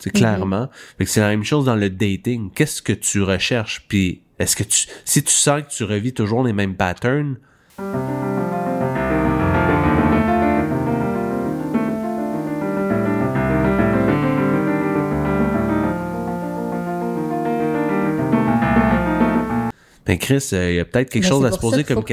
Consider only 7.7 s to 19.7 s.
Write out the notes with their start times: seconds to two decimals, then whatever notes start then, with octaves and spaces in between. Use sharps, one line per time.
7.78 G3
7.93 C3
8.07 D4
8.22 G3
8.37 F3
8.52 F4
8.66 C4
8.81 C3
8.95 C2
9.10 D#3
9.25 C3
9.39 F2
9.54 F3
9.69 D3
9.83 D#2
9.98 A3
10.12 A3
10.27 F4
10.42 D4
10.56 D#3
10.71 C3
10.86 A#3
11.00 G3
11.15 F4
11.30 C4
11.44 D#3
11.59 D4
11.74 A3
11.88 A3
12.03 F4
12.18 D4
12.33 D#3
12.46 D4
12.61 G3
12.76 G3
12.90 A2
13.05 D4
13.20 C3
13.35 C2
13.49 D#3
13.64 G3
13.78 A2
13.93 C4
14.08 D3
14.22 C4
14.38 G3
14.52 D#3
14.67 D4
14.81 G3
14.95 D3
15.11 D2
15.25 G3
15.40 A3
15.54 A2
15.69 D#4
15.83 F3
15.98 F4
16.13 A#3
16.27 F3
16.42 D4
16.57 A#3
16.72 F3
16.86 F4
17.01 A#3
17.15 D#3
17.30 F4
17.45 A#3
17.59 D#3
17.74 D4
17.89 G3
18.03 D#3
18.18 C3
18.32 A3
18.47 A#2
18.62 C2
18.76 A3
18.91 F3
19.06 D#4
19.20 A3
19.35 A3
19.49 A#2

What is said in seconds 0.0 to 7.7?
sais, clairement. Fait que c'est la même chose dans le dating. Qu'est-ce que tu recherches? Puis est-ce que tu si tu sens que tu revis toujours les mêmes patterns,